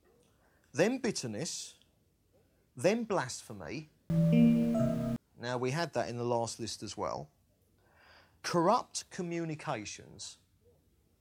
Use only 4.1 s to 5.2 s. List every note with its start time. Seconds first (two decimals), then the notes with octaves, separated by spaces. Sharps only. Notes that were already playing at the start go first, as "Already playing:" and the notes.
Already playing: E3 D5
4.32 A#3
4.75 E5
4.79 C3 D#5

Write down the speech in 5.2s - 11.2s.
Now, we had that in the last list as well. Corrupt communications,